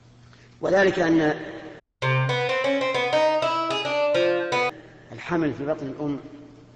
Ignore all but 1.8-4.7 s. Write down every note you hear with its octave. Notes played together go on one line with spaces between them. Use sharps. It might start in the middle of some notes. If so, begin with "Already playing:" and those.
C3
B3
C4
C#4
C4
B3
D#4
E4
G#4
D4
F3
B3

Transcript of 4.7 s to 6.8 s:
الحمل في بطن الأم